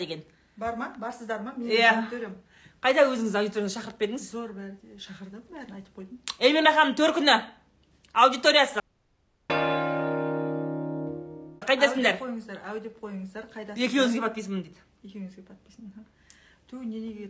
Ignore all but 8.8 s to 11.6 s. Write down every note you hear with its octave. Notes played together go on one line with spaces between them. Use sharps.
D#3 C#4 D#4 F4 A#4 D5